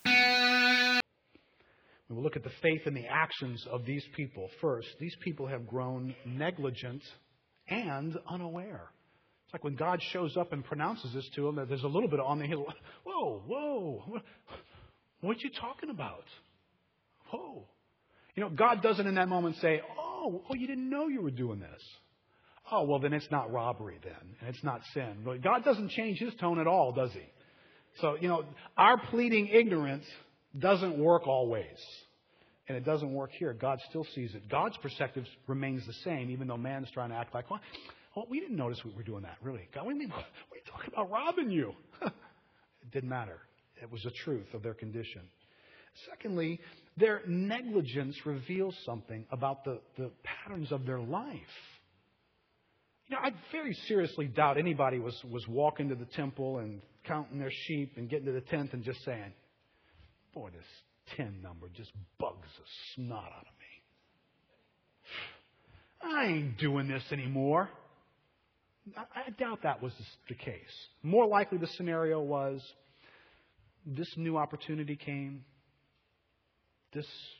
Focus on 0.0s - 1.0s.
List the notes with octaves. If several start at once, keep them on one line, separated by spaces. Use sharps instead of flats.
B3